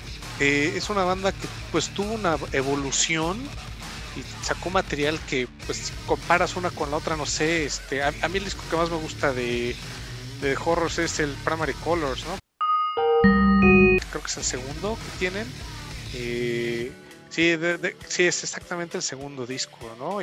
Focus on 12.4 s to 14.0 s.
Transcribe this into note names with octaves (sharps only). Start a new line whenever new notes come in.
D#6
A#4 G5
C2 G3 A#6
G#1 C#2 F#4 D#7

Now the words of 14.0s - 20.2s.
Que creo que es el segundo que tienen. Eh, sí, de, de, sí, es exactamente el segundo disco, ¿no?